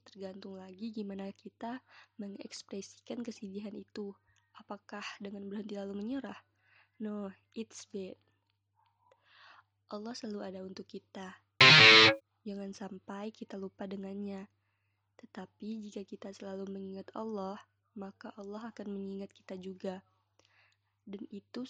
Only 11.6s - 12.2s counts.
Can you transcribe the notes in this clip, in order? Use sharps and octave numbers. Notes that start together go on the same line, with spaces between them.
C3
D#3
A2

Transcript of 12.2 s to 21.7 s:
Jangan sampai kita lupa dengannya. Tetapi jika kita selalu mengingat Allah, maka Allah akan mengingat kita juga. Dan itu